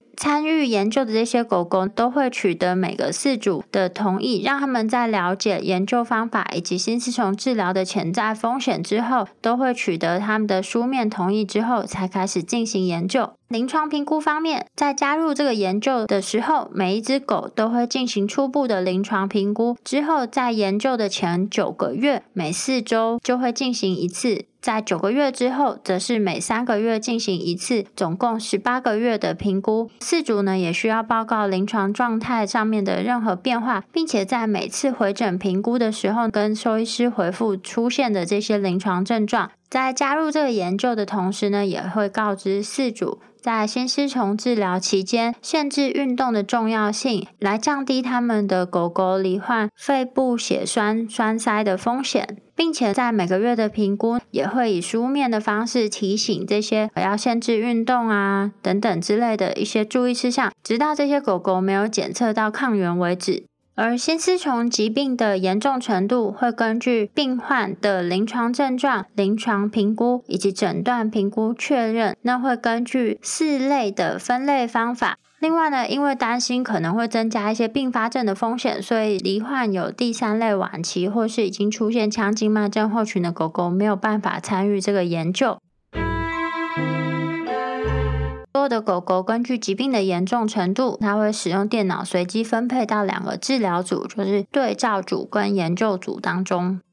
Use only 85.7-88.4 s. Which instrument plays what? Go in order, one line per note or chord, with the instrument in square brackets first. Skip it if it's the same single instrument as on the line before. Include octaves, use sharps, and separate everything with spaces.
[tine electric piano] A#1 G2 F#3 [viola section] E4
[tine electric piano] C6
D#3 C4
[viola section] C4 A4 [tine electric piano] F#5
[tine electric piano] C#2 C#3 A#5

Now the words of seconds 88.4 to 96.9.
所有的狗狗根据疾病的严重程度，它会使用电脑随机分配到两个治疗组，就是对照组跟研究组当中。